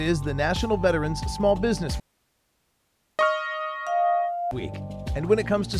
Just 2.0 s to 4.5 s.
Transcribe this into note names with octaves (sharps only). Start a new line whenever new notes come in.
D#5 C#6 F6
F5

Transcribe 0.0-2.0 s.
is the National Veterans Small Business